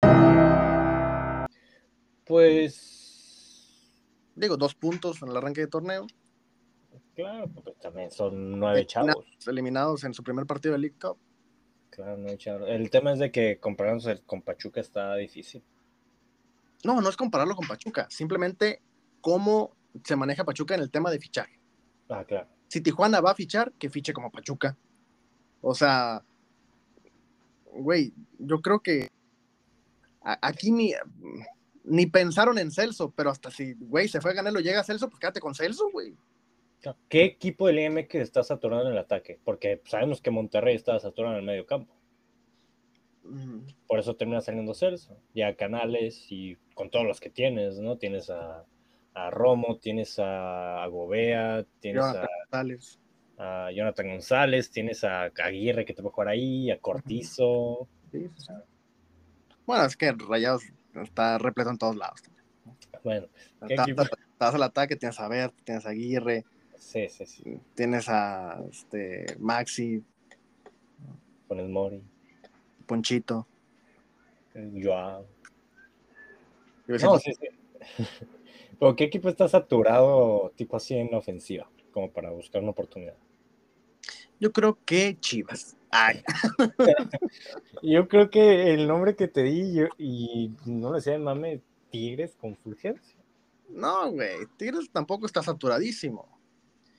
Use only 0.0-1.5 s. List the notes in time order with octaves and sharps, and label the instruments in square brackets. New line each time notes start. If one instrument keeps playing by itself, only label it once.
[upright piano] C2 C3 E3 D#5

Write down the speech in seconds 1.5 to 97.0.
Pues, Digo, dos puntos en el arranque de torneo, claro, pues también son nueve chavos. eliminados en su primer partido de League Cup. Claro, nueve chavos. El tema es de que compararnos con Pachuca está difícil. No, no es compararlo con Pachuca, simplemente cómo se maneja Pachuca en el tema de fichaje. Ah, claro. Si Tijuana va a fichar, que fiche como Pachuca. O sea, güey, yo creo que aquí ni, ni pensaron en Celso, pero hasta si, güey, se fue a Ganelo, llega Celso, pues quédate con Celso, güey. ¿Qué equipo del IMX está saturado en el ataque? Porque sabemos que Monterrey está saturado en el medio campo. Mm, Por eso termina saliendo Celso. Ya Canales y con todos los que tienes, ¿no? Tienes a, a Romo, tienes a, a Gobea, tienes Jonathan a, González. a Jonathan González, tienes a Aguirre que te puede jugar ahí, a Cortizo. Sí, sí, sí. Bueno, es que Rayados está repleto en todos lados. Bueno, ¿Qué Estás equipo? estás al ataque, tienes a Bert, tienes a Aguirre, sí, sí, sí. tienes a este, Maxi, Con el Mori, Ponchito. Joao. No, sí, sí. Pero ¿qué equipo está saturado tipo así en la ofensiva? Como para buscar una oportunidad. Yo creo que Chivas. Ay, Yo creo que el nombre que te di yo, y no le de mame, Tigres con Fulgencia, no, güey. Tigres tampoco está saturadísimo.